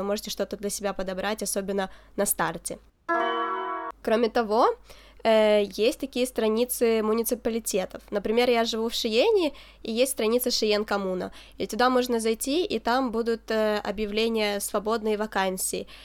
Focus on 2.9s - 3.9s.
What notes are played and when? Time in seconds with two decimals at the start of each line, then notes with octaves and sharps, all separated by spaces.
3.09 E4
3.14 A#3
3.20 F#4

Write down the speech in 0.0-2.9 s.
можете что-то для себя подобрать, особенно на старте.